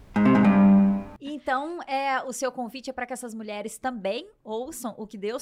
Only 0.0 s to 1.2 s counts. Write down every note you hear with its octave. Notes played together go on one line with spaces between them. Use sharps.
G#2
C3
G#2
G2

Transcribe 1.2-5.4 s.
Então, é, o seu convite é para que essas mulheres também ouçam o que Deus